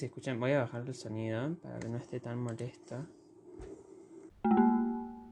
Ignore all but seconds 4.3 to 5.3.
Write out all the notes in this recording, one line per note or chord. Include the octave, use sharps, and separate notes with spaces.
A3
G#3
A#3